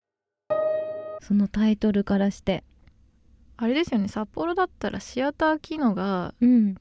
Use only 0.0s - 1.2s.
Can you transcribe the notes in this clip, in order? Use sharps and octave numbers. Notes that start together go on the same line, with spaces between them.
D#5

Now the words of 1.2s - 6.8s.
そのタイトルからしてあれですよね。札幌だったらシアター機能がうん。